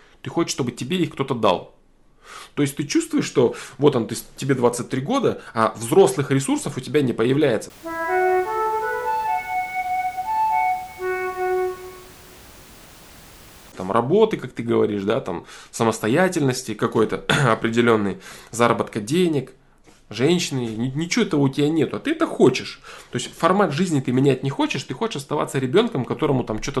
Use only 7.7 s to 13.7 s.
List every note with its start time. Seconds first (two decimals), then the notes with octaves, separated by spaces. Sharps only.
7.83 E4
8.07 F#4
8.43 A4
8.70 A4
8.80 B4
9.03 A5
9.27 F#5
10.25 A5
10.49 F#5
10.97 F#4
11.33 F#4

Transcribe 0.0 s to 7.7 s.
ты хочешь, чтобы тебе их кто-то дал. То есть ты чувствуешь, что вот он, ты, тебе 23 года, а взрослых ресурсов у тебя не появляется.